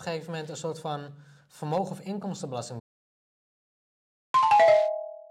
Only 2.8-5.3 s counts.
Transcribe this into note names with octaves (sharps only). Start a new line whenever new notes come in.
C6
A5
G#5
E5
D#5